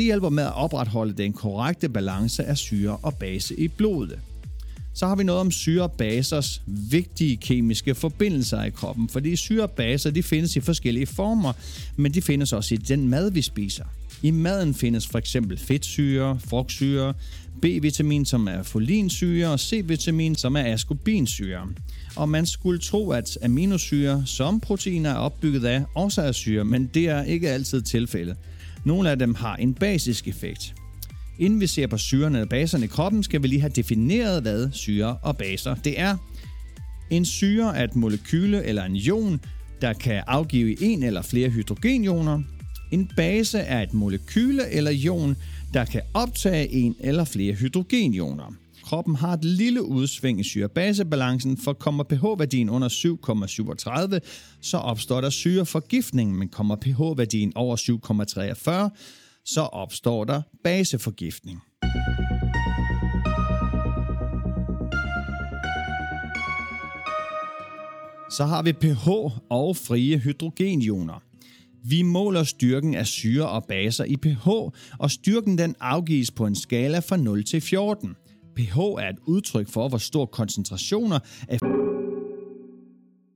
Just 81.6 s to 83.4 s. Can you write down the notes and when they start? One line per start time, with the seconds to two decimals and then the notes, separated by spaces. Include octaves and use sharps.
81.62 F#3 B3 C#4 G4 G#4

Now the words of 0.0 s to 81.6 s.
det hjælper med at opretholde den korrekte balance af syre og base i blodet. Så har vi noget om syre og basers vigtige kemiske forbindelser i kroppen, fordi syre og baser de findes i forskellige former, men de findes også i den mad, vi spiser. I maden findes for eksempel fedtsyre, frugtsyre, B-vitamin, som er folinsyre, og C-vitamin, som er ascorbinsyre. Og man skulle tro, at aminosyre, som proteiner er opbygget af, også er syre, men det er ikke altid tilfældet. Nogle af dem har en basisk effekt. Inden vi ser på syrene og baserne i kroppen, skal vi lige have defineret, hvad syre og baser det er. En syre er et molekyle eller en ion, der kan afgive en eller flere hydrogenioner, en base er et molekyle eller ion, der kan optage en eller flere hydrogenioner. Kroppen har et lille udsving i syrebasebalancen, for kommer pH-værdien under 7,37, så opstår der syreforgiftning, men kommer pH-værdien over 7,43, så opstår der baseforgiftning. Så har vi pH og frie hydrogenioner. Vi måler styrken af syre og baser i pH, og styrken den afgives på en skala fra 0 til 14. pH er et udtryk for, hvor stor koncentrationer af